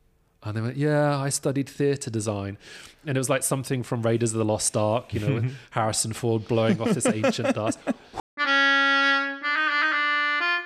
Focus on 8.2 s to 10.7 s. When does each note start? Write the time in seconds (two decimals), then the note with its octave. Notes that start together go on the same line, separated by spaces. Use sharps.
8.39 D4
8.46 C#4
9.43 D4
9.56 D#4
9.70 D4
9.82 D#4
9.93 D4
10.41 F4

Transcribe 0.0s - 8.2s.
And they went, Yeah, I studied theatre design. And it was like something from Raiders of the Lost Ark, you know, with Harrison Ford blowing off this ancient dust.